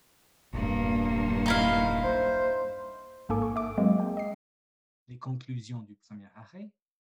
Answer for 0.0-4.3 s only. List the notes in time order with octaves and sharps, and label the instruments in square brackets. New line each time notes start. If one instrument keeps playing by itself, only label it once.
[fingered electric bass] E1 A#1 [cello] G2 A#3
[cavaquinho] D#4 E4 F5
[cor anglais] C5
[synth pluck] A1 G#2 A#3 A4 G#5 D6
C#6
E5 D6
F#3 G#3 A#3 C4
G5
D#5 C7